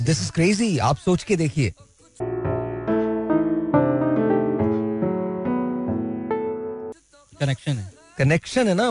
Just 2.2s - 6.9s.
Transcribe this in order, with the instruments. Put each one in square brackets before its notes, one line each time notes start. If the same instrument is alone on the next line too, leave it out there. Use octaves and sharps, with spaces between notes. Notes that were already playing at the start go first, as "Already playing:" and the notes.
Already playing: [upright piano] A#1 [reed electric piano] F4 F#4
[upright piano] A#1
[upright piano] A3 [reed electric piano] E4
[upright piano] E3 [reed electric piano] D#4
[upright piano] C3 [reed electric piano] D4
[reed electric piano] D#4
[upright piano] A3
[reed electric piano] G4
[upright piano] A2 [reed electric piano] G#4
[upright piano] F#3
B3
A2
[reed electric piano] A4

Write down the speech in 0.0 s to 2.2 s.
दिस इज़ क्रेजी आप सोच के देखिए।